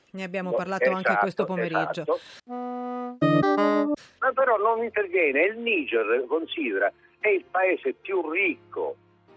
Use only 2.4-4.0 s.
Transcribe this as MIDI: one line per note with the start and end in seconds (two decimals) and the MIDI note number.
2.49 3.12 59
3.22 3.42 50
3.22 3.42 52
3.22 3.42 62
3.22 3.40 75
3.43 3.94 62
3.43 3.55 67
3.57 3.81 56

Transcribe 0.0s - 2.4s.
ne abbiamo parlato esatto, anche questo pomeriggio. Esatto.